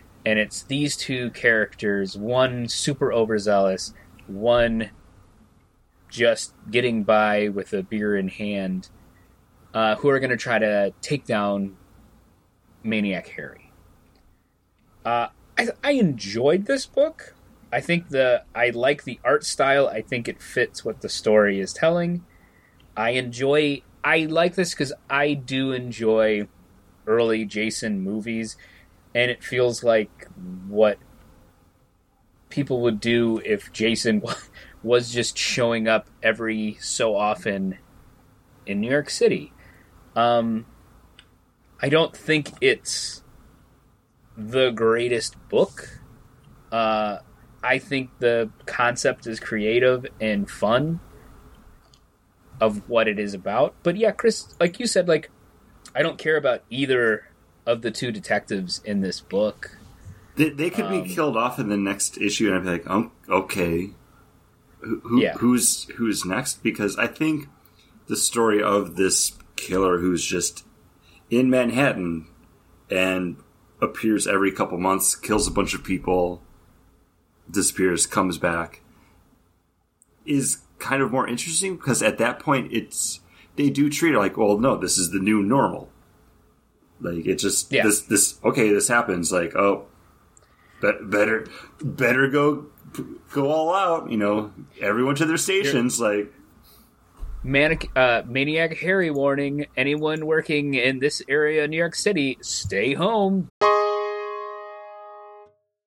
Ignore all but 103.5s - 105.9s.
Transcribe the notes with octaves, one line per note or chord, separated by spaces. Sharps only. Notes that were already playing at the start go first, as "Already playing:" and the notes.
G#4 D#5 C6 C#6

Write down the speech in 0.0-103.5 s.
And it's these two characters one super overzealous, one just getting by with a beer in hand, uh, who are going to try to take down Maniac Harry. Uh, I, I enjoyed this book. I think the I like the art style. I think it fits what the story is telling. I enjoy. I like this because I do enjoy early Jason movies, and it feels like what people would do if Jason was just showing up every so often in New York City. Um, I don't think it's the greatest book. Uh, I think the concept is creative and fun of what it is about. But yeah, Chris, like you said, like I don't care about either of the two detectives in this book. They, they could Um, be killed off in the next issue, and I'd be like, oh, okay, who, who, Yeah. who's who's next? Because I think the story of this killer who's just in Manhattan and appears every couple months, kills a bunch of people, disappears, comes back, is kind of more interesting because at that point it's they do treat it like, well, no, this is the new normal. Like it just Yeah. this this okay, this happens. Like oh, be- better better go go all out. You know, everyone to their stations. Like Manic, uh, maniac Harry warning: anyone working in this area New York City, stay home.